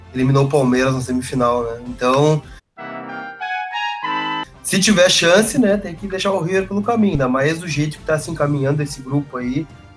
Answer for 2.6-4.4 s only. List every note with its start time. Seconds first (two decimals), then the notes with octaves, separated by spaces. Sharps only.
2.77 C3 E3 G3 A#3 D#4 E5 F#5
3.09 F5 G5
3.40 F#5 G#5
3.72 G#5 A#5
4.03 D#3 G#3 C4 A5 B5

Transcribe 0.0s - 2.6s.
eliminou o Palmeiras na semifinal, né? Então,